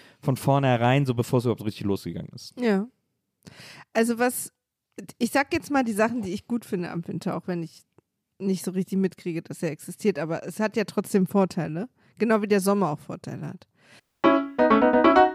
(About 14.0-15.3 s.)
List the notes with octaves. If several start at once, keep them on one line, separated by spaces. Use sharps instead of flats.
C#4 E4
B3 D#4
A3 C#4
B3 D#4
B3 D#4
C#4 E4
D#4 F#4